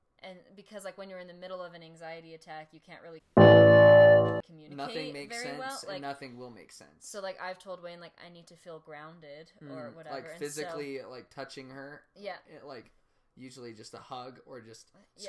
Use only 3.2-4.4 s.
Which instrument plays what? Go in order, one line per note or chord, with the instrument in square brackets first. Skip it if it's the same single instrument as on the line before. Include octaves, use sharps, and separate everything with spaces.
[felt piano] A1 [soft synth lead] D5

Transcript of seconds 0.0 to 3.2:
and because like when you're in the middle of an anxiety attack, you can't really